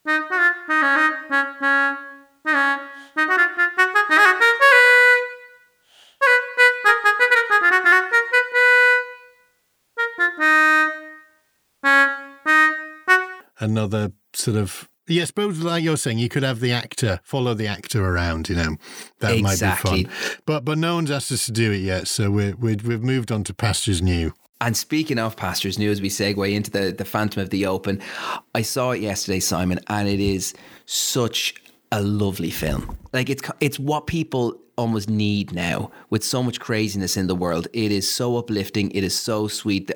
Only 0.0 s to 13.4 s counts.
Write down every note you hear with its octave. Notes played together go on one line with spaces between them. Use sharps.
D#4
F#4
F4
D#4
C#4
D#4
C#4
C#4
D#4
C#4
D#4
F#4
F4
F4
F#4
G#4
D#4
G#4
F#4
A#4
C#5
B4
C#5
B4
B4
G#4
A#4
G#4
B4
B4
A#4
G#4
F4
F#4
F4
F#4
A#4
B4
B4
A#4
F4
D#4
C#4
D#4
F#4